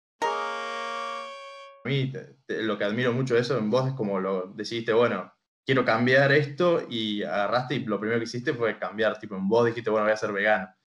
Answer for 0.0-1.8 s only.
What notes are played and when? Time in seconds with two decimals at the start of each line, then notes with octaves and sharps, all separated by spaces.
0.22 A#3 G#4 A#4 C#5 D#5 G5 A#5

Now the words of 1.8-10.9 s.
mí lo que admiro mucho de eso en vos es como lo decidiste, bueno, quiero cambiar esto y agarraste y lo primero que hiciste fue cambiar, tipo en vos dijiste, bueno, voy a ser vegano.